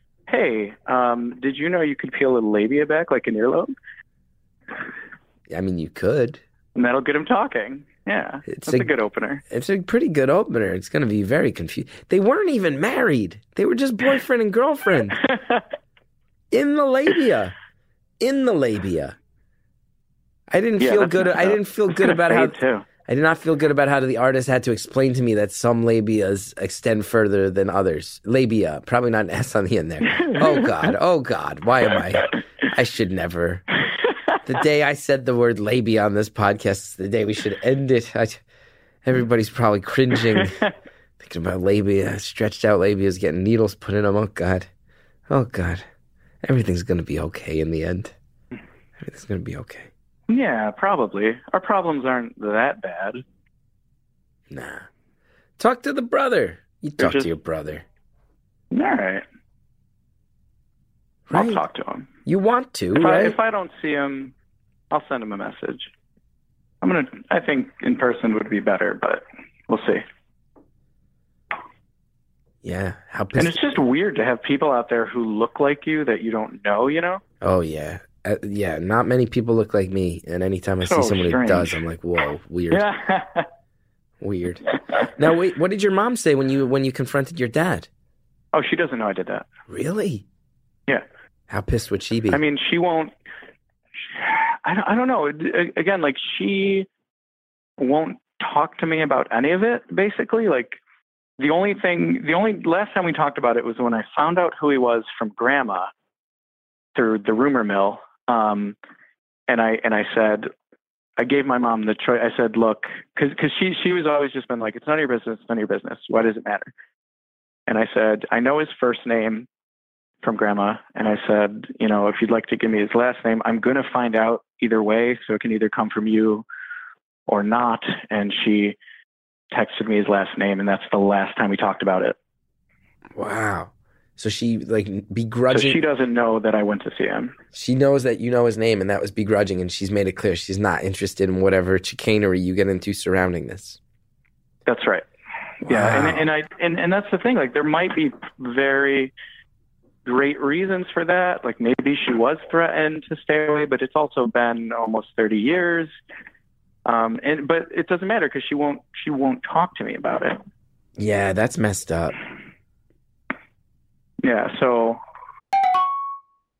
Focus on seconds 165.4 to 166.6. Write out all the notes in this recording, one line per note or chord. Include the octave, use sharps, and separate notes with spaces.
G5
F#5
C#6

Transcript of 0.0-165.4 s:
"Hey, um, did you know you could peel a labia back like an earlobe?" I mean, you could. And that'll get him talking. Yeah, It's that's a, a- good opener. It's a pretty good opener. It's going to be very confused. They weren't even married. They were just boyfriend and girlfriend in the labia. In the labia. I didn't Yeah, feel good. I didn't feel good about how too. I did not feel good about how the artist had to explain to me that some labias extend further than others. Labia, probably not an S on the end there. Oh God, oh God, why am I? I should never. The day I said the word labia on this podcast is the day we should end it. I, everybody's probably cringing, thinking about labia, stretched out labias, getting needles put in them. Oh God, oh God, everything's gonna be okay in the end. Everything's gonna be okay. Yeah, probably. Our problems aren't that bad. Nah. Talk to the brother. You talk just- to your brother. All right. Right? I'll talk to him. You want to, If, I, if I don't see him, I'll send him a message. I'm gonna. I think in person would be better, but we'll see. yeah. How And it's just weird to have people out there who look like you that you don't know. You know? oh yeah, uh, yeah. Not many people look like me, and anytime I see So someone who does, I'm like, whoa, weird, weird. Now wait, what did your mom say when you when you confronted your dad? oh, she doesn't know I did that. Really? Yeah. How pissed would she be? I mean, she won't. I don't, I don't know. Again, like she won't talk to me about any of it. Basically, like the only thing, the only last time we talked about it was when I found out who he was from Grandma through the rumor mill. Um, and I and I said, I gave my mom the choice. I said, look, because because she she was always just been like, it's none of your business, it's none of your business. Why does it matter? And I said, I know his first name from Grandma, and I said, you know, if you'd like to give me his last name, I'm going to find out either way, so it can either come from you or not. And she texted me his last name, and that's the last time we talked about it. Wow. So she like begrudging. So she doesn't know that I went to see him. She knows that you know his name, and that was begrudging, and she's made it clear she's not interested in whatever chicanery you get into surrounding this. That's right. Yeah, and and I and, and that's the thing. Like there might be very great reasons for that. Like maybe she was threatened to stay away, but it's also been almost thirty years. Um, and but it doesn't matter because she won't she won't talk to me about it. Yeah, that's messed up. Yeah, so